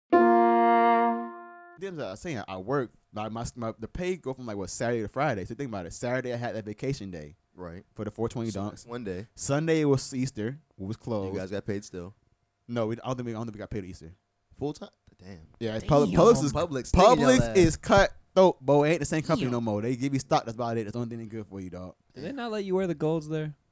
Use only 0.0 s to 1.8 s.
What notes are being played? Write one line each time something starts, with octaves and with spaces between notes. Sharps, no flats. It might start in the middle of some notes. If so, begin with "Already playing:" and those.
A#3 F4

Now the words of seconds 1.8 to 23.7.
it. Then I was saying I work. My, my my the pay go from like what Saturday to Friday. So think about it. Saturday I had that vacation day right. for the 420 So dunks. One day, Sunday was Easter. It was closed. you guys got paid still no, we, I don't think we I don't think we got paid Easter. full time. Damn. Yeah, it's Publix. Publix is Publix. Publix is cutthroat, bro. It ain't the same company no more. They give you stock. That's about it. That's the only thing they good for you, dog. Did they not let you wear the golds there?